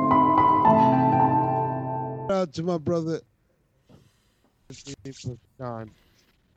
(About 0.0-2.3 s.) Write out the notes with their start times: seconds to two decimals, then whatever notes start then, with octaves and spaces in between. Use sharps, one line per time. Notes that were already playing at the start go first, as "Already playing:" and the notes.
Already playing: D3 A3 C4 C6
0.11 B5
0.38 B5
0.65 C3 E3 A3 A5
0.92 G5
1.12 G5
1.20 A5